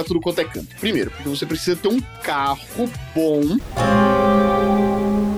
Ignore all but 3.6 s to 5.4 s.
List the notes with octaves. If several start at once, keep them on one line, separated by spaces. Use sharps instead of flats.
A#2 G3 G#3 C4 C#4 F4 G4